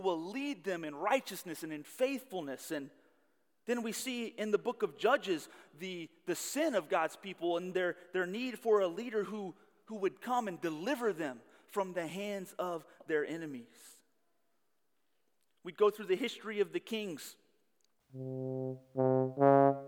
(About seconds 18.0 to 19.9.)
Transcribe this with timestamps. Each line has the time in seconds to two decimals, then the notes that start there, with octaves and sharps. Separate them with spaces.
18.12 C3
18.97 C3
19.39 C#3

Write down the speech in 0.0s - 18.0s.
will lead them in righteousness and in faithfulness. And then we see in the book of Judges the, the sin of God's people and their, their need for a leader who, who would come and deliver them from the hands of their enemies. We'd go through the history of the kings